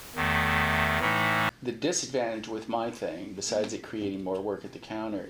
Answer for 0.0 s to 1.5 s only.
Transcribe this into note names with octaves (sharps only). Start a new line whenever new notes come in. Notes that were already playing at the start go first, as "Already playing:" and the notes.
E2 D#3 A3
A2 E3 A3 D#4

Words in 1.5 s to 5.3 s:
The disadvantage with my thing, besides it creating more work at the counter,